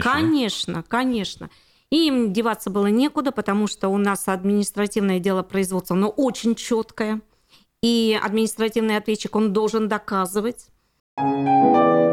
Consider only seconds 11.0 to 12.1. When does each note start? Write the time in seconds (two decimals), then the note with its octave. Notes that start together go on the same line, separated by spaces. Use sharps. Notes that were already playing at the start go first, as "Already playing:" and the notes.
11.18 C#3 G#5
11.46 G5
11.60 E3 G#3 B3
11.74 D5